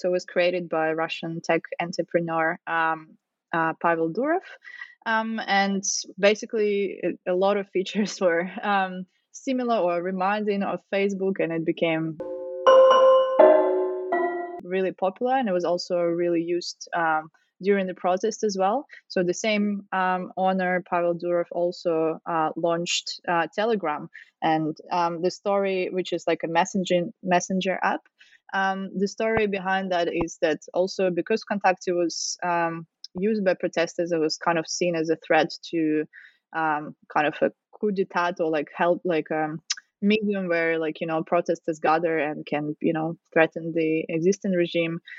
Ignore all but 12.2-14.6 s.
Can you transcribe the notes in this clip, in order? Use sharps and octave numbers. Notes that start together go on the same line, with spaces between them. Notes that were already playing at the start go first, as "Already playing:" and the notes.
Already playing: D#4 F#4 C5
C5 C6
C5 C6
D#4 F#4 C#5 D#5
F4 F5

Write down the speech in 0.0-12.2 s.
So it was created by Russian tech entrepreneur um, uh, Pavel Durov. Um, and basically, a lot of features were um, similar or reminding of Facebook, and it became